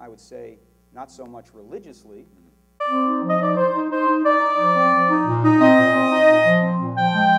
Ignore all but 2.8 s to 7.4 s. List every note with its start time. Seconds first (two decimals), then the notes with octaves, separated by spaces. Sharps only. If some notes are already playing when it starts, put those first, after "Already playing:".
Already playing: D5
2.89 C4
3.05 D#4
3.22 F3
3.29 D#5
3.39 D#4 D5
3.57 D#4 C5
3.73 D#4
3.90 D#4 C5
4.07 D#4
4.24 D#4 D5
4.41 D#4
4.59 F3
4.75 C4
4.92 F3
5.10 D#4
5.26 A#2
5.43 D#4
5.60 C4 D#5
5.78 A#2
5.94 C4
6.11 D#4
6.28 A#2
6.45 F3
6.62 C4
6.79 A#2
6.96 F3 G5
7.13 G#3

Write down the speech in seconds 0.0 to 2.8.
I would say not so much religiously, mm-hmm.